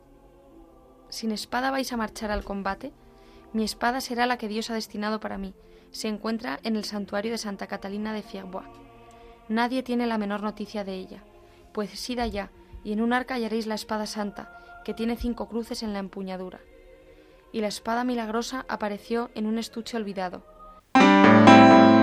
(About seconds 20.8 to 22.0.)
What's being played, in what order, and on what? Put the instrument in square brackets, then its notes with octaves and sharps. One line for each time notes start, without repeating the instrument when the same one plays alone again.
[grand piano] C4
G3 D4
A2
G3 C4 E4
A2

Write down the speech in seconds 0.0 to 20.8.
sin espada vais a marchar al combate. Mi espada será la que Dios ha destinado para mí. Se encuentra en el santuario de Santa Catalina de Fierbois. Nadie tiene la menor noticia de ella. Pues id allá, y en un arca hallaréis la espada santa, que tiene cinco cruces en la empuñadura. Y la espada milagrosa apareció en un estuche olvidado.